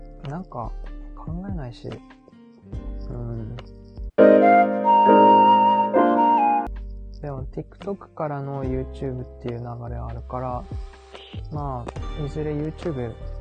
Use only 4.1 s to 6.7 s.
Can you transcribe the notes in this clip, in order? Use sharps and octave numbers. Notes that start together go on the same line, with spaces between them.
G#3 C4 D#4 A#4 D5 D#5
F5
A#5
G#3 C4 D#4 A#4 D5
A#3 D4 F4 C5 C6
A#5
G#5